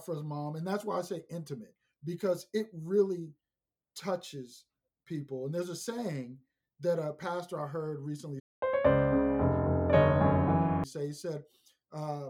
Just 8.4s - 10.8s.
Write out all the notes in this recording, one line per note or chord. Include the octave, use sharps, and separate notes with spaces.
C5
C#5
C#2 C5 D5
C#3
F1
F1
D5
G1 C#5 D#5
F#2
E3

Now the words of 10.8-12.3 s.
say, he said, uh,